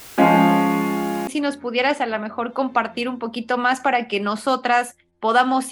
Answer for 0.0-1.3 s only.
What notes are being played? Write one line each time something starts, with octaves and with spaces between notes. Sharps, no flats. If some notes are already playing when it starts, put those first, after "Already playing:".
F3 G#3 C#4 F4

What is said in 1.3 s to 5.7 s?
si nos pudieras a lo mejor compartir un poquito más para que nosotras podamos